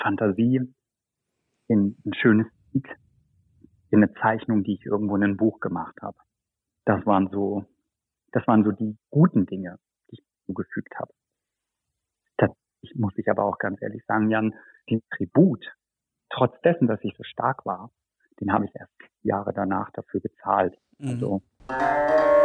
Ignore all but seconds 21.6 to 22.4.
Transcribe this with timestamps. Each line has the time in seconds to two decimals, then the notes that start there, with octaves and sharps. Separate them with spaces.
21.69 C3
21.79 D3 F5
21.94 D5
22.07 D#3 D#5
22.18 D#3 D5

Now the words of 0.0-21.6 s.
Fantasie, in ein schönes Lied, in eine Zeichnung, die ich irgendwo in ein Buch gemacht habe. Das waren so, das waren so die guten Dinge, die ich zugefügt habe. Ich muss ich aber auch ganz ehrlich sagen, Jan, den Tribut, trotz dessen, dass ich so stark war, den habe ich erst Jahre danach dafür bezahlt. Mhm. Also